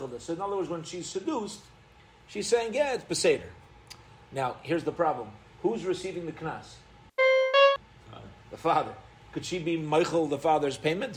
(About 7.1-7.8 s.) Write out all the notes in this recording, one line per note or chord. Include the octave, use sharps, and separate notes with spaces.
C5
C#5